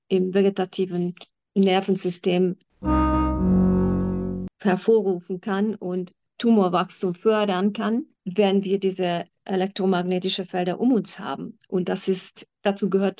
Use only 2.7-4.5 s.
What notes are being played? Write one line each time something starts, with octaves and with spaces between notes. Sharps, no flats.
C2 D#4
F#1 F#3